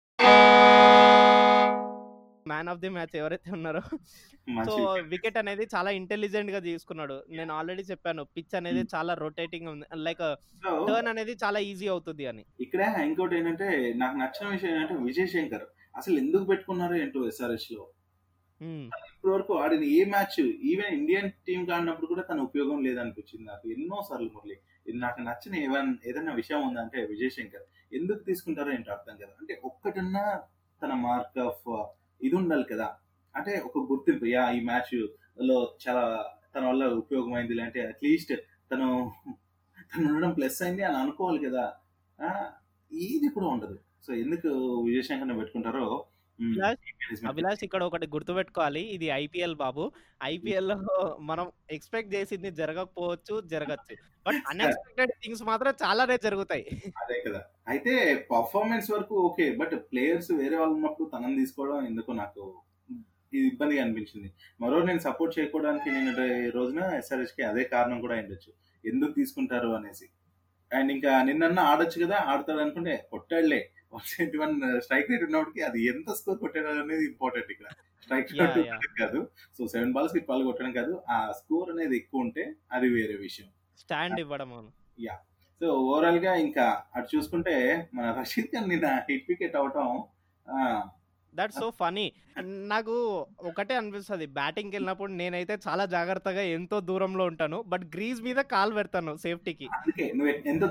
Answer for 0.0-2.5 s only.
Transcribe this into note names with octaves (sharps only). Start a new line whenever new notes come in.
G#3 B3